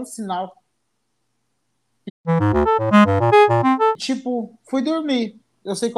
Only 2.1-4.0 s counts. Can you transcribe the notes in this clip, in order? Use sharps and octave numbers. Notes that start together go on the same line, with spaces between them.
E3
G#2
D2
A4
A2
G#3
G2
A#2
G#4
A#2
C4
A4